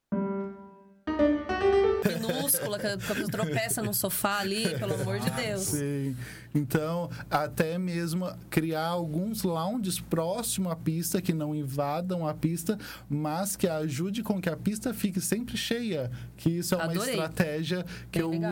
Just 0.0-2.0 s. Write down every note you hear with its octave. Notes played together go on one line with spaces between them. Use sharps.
G3
D#4
D4
F#4
G4
G4
A4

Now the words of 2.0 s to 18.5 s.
minúscula, que a pessoa tropeça no sofá ali, pelo amor de Deus. Sim. Então, até mesmo criar alguns lounges próximo à pista que não invadam a pista, mas que ajude com que a pista fique sempre cheia. Que isso é uma Adorei. estratégia que Bem eu legal.